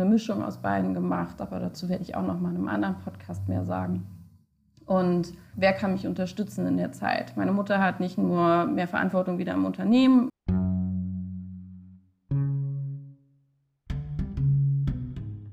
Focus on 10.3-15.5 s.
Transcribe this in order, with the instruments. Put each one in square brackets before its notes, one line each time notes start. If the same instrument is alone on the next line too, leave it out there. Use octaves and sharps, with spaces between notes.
[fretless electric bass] F#2
C#3
[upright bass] D3
G3
C#3
B2
G#2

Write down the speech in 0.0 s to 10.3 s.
Mischung aus beiden gemacht, aber dazu werde ich auch noch mal in einem anderen Podcast mehr sagen. Und wer kann mich unterstützen in der Zeit? Meine Mutter hat nicht nur mehr Verantwortung wieder im Unternehmen